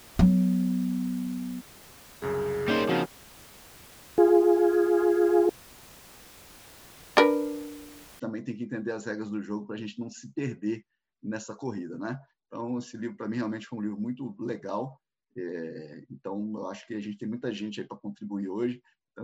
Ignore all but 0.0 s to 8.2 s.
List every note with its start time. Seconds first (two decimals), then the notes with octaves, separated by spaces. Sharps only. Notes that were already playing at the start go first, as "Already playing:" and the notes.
0.19 F#3 B3
2.22 C2 F#2 C#3 G#4
2.68 G3 A#3 C#4 D#4 C5
2.89 C#3 F3 C4 D#4 F#4
4.18 F4 G#4
7.17 D4 A#4 B4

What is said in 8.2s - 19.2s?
também tem que entender as regras do jogo para a gente não se perder nessa corrida, né? Então, esse livro, para mim, realmente foi um livro muito legal. É, então, eu acho que a gente tem muita gente aí para contribuir hoje. Então,